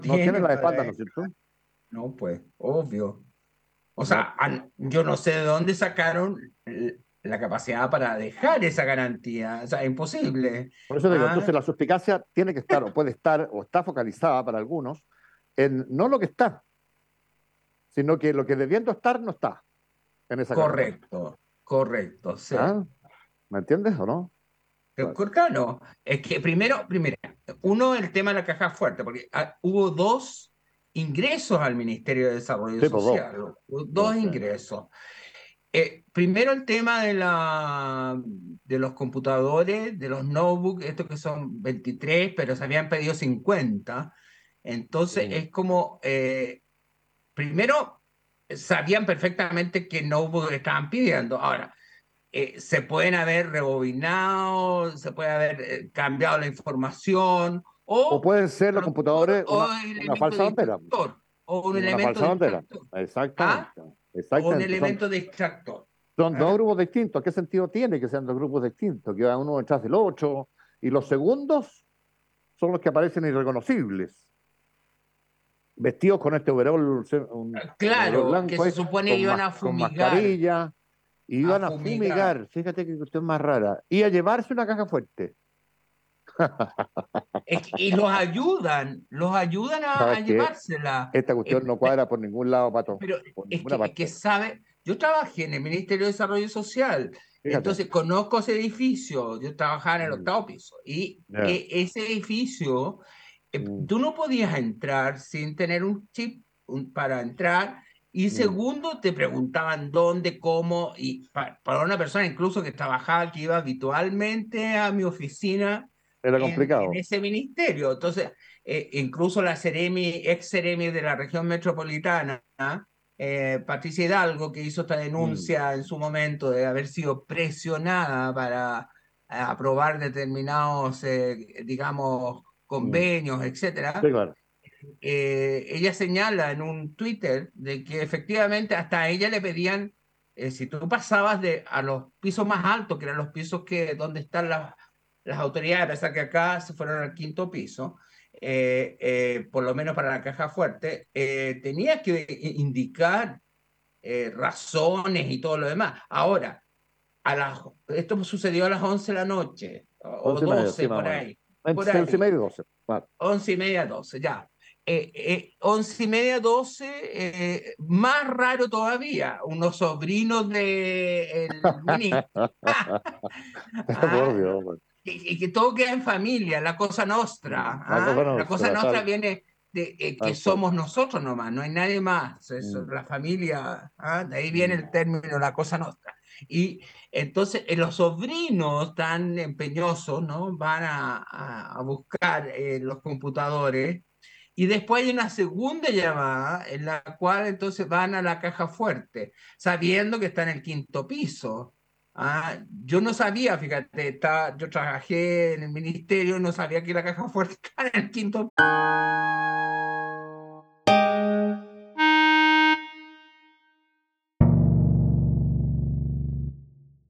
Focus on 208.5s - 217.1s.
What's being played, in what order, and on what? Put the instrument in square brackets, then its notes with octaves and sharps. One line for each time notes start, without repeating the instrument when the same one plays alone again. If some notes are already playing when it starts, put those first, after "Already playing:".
[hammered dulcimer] D#3 [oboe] G#5 [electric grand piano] F#6 G6
[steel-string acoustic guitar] G#3 [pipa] G4 [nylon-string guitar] D#5
[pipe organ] D#4
[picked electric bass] C#2 A#2 E3 A#3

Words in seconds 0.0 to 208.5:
tienen, la espalda, ¿no es cierto? No, pues, obvio. O sea, yo no sé de dónde sacaron la capacidad para dejar esa garantía. O sea, imposible. Por eso digo, ah. entonces la suspicacia tiene que estar, o puede estar, o está focalizada para algunos, en no lo que está, sino que lo que debiendo estar no está en esa Correcto, correcto. Sí. ¿Ah? ¿Me entiendes o no? Claro, es que primero, primero, uno el tema de la caja fuerte, porque ah, hubo dos ingresos al Ministerio de Desarrollo pues, Social, dos, ingresos. Eh, primero el tema de, la, de los computadores, de los notebooks, estos que son 23, pero se habían pedido 50. Entonces es como eh, primero, sabían perfectamente que no hubo que estaban pidiendo. Ahora, eh, se pueden haber rebobinado, se puede haber eh, cambiado la información. O, pueden ser los computadores una, falsa bandera. O un elemento falsa bandera. Exactamente. ¿Ah? O un elemento de extractor. Son dos ¿Ah? grupos distintos. ¿Qué sentido tiene que sean dos grupos distintos? Que van uno detrás del otro. Y los segundos son los que aparecen irreconocibles. Vestidos con este overol. claro, que se supone iban a fumigar. Con mascarilla, iban a, fumigar. Fíjate que es más rara. Y a llevarse una caja fuerte. y los ayudan, los ayudan a, llevársela. Esta cuestión no cuadra por ningún lado, Pato. Pero es que, sabe, yo trabajé en el Ministerio de Desarrollo Social, entonces conozco ese edificio, yo trabajaba en el mm. octavo piso, y ese edificio, eh. Tú no podías entrar sin tener un chip para entrar, y mm. segundo, te preguntaban dónde, cómo, y para, una persona incluso que trabajaba, que iba habitualmente a mi oficina, era complicado. En, ese ministerio. Entonces, eh, incluso la Ceremi, ex Ceremi de la región metropolitana, eh, Patricia Hidalgo, que hizo esta denuncia mm. en su momento de haber sido presionada para eh, aprobar determinados, digamos, convenios, etcétera. ella señala en un Twitter de que efectivamente hasta a ella le pedían, si tú pasabas de, a los pisos más altos, que eran los pisos que donde están las las autoridades, a pesar que acá se fueron al quinto piso, eh, eh, por lo menos para la caja fuerte, eh, tenía que indicar razones y todo lo demás. Ahora, a las, esto sucedió a las 11 de la noche, o 12 por ahí. 11 y media, 12. 11 y media, 12, ya. Eh, 11 y media, 12, más raro todavía, unos sobrinos del de ministro. ah, y, que todo queda en familia, la cosa nostra. La, cosa, ¿ah? nostra viene de eh, que somos nosotros nomás, no hay nadie más, es mm. la familia, ¿ah? de ahí viene el término la cosa nostra. Y entonces eh, los sobrinos tan empeñosos ¿no? van a, a buscar eh, los computadores y después hay una segunda llamada en la cual entonces van a la caja fuerte, sabiendo que está en el quinto piso. Ah, yo no sabía, fíjate, está, yo trabajé en el ministerio, no sabía que la caja fuerte estaba en el quinto